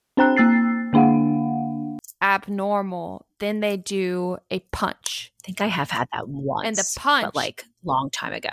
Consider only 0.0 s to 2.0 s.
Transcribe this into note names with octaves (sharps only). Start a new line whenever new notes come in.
C4 D4 C5 G5 A#5 F#6
A#3 E6 A6 C7
D3 A#3 D4 F5 F#5